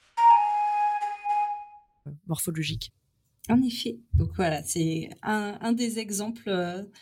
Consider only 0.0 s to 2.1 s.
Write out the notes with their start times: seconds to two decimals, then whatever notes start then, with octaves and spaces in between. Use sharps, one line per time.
0.17 A#5
0.30 G#5
1.01 G#5
1.29 G#5